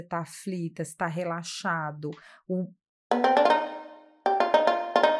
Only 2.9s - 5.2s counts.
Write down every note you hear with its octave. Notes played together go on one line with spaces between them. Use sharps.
B3
C4
D4
F4
D#4
G4
F4
D#4
F4
F4
D#4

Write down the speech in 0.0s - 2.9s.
tá aflita, se tá relaxado, o,